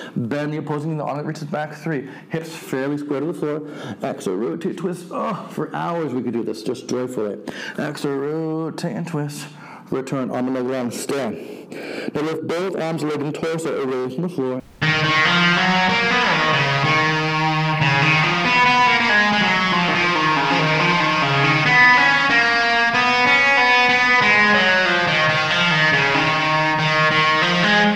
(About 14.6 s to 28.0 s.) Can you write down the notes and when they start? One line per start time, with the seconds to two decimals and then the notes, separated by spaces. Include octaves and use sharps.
14.82 D#3
15.03 D#3
15.25 F3
15.56 F#3
15.89 A#3
16.11 B3
16.31 D#3
16.53 C#3
16.85 D#3
17.81 C#3
18.02 D#3
18.23 F3
18.45 B3
18.66 B3
18.87 A#3
19.00 A#3
19.09 G#3
19.33 G#3
19.42 F#3
19.73 F3
19.88 D#3
19.94 F3
20.15 D#3
20.37 C#3
20.51 F3
20.59 D#3
20.80 F3
21.01 D#3
21.23 C#3
21.44 D#3
21.66 B3
21.97 C#4
22.30 A#3
22.94 B3
23.26 C#4
23.57 B3
23.89 B3
24.22 G#3
24.54 F#3
24.85 F3
25.07 D#3
25.29 D#3
25.51 F3
25.71 D#3
25.93 C#3
26.14 D#3
26.79 D#3
27.11 D#3
27.42 F3
27.63 G#3